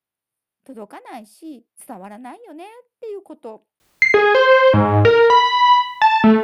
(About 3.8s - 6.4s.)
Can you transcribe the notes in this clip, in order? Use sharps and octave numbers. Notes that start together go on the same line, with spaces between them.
C7
G#4
C5
G#2
A#4
B5
A5
A3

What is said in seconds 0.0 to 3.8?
届かないし伝わらないよねっていうこと